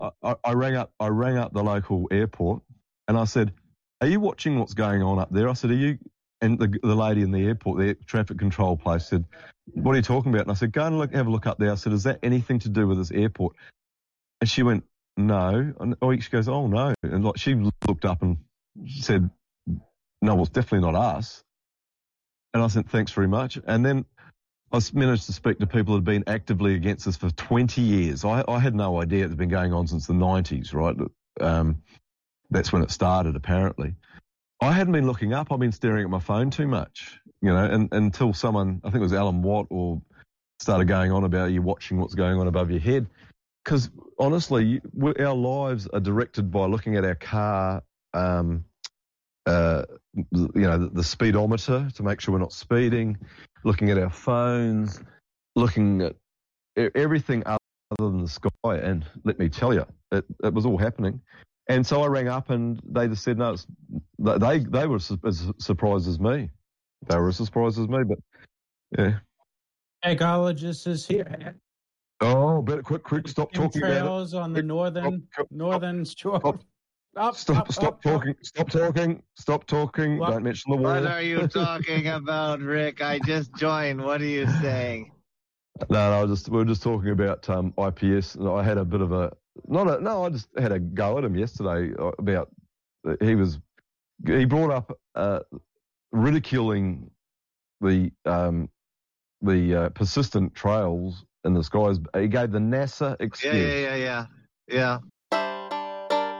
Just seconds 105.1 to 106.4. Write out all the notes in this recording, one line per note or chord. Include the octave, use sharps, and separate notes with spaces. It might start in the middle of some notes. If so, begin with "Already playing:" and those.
G3 D4 C5 E5
G3 D4
G3 D4 A#4 D5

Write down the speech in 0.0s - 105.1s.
I, I- I rang up. I rang up the local airport, and I said, "Are you watching what's going on up there?" I said, "Are you?" And the the lady in the airport, the traffic control place, said, "What are you talking about?" And I said, "Go and look, have a look up there." I said, "Is that anything to do with this airport?" And she went, "No." And oh, she goes, "Oh no!" And like she looked up and said, "No, well, it's definitely not us." And I said, "Thanks very much." And then I managed to speak to people that had been actively against this for 20 years. I, I had no idea it's been going on since the 90s, right? Um, that's when it started, apparently. I hadn't been looking up. I've been staring at my phone too much, you know, and, until someone, I think it was Alan Watt, or started going on about you watching what's going on above your head. Because honestly, our lives are directed by looking at our car, um, uh, you know, the, the speedometer to make sure we're not speeding, looking at our phones, looking at everything other than the sky. And let me tell you, it, it was all happening. And so I rang up and they just said, no, they, they were su- as surprised as me. They were as surprised as me, but yeah. Fakeologist is here. Oh, better quick, quick, stop talking about it. Trails on the northern northern shore. Up, Stop, up, stop up, talking, stop talking, stop talking. What? Don't mention the war. What are you talking about, Rick? I just joined. What are you saying? No, no, just we were just talking about um, IPS. And I had a bit of a not a no. I just had a go at him yesterday uh, about he was he brought up uh, ridiculing the um, the uh, persistent trails in the skies. He gave the NASA Yeah, excuse. yeah, yeah, yeah. Yeah.